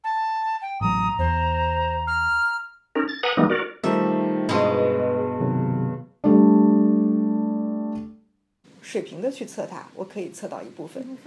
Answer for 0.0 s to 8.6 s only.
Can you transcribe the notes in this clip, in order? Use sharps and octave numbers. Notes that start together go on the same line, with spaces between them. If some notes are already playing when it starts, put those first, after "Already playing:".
A5
G5
A1 F#3 A#5 D#6
E2 C5
F6
C#4 D#4 A#4
A6
B4 F#5 G#5 A#5 D#6
E3 G3 G#3 A#3 B3 D#4
F#4 A#4 D5
D#3 G3 A3 D#4 F4 C5 E5
G2 B2 G#3 B3
C3 D#3 F#3
G3 A3 D4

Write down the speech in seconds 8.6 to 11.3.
水平的去测它，我可以测到一部分；